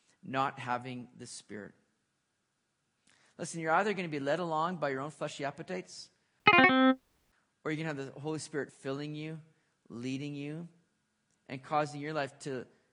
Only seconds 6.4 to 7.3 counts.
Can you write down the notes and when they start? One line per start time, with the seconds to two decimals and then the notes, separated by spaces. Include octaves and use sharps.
6.47 G#4
6.53 F4
6.58 C4
6.64 F#4
6.69 C4